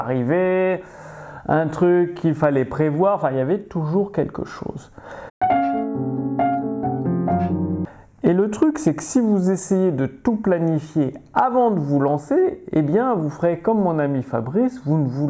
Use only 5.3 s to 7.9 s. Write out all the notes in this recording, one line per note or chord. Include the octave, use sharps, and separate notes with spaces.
F#5
C#4 F5
A3
C3
C#4
C#4 F5
A3
C3 F#5
F3
F#2 F5
D#3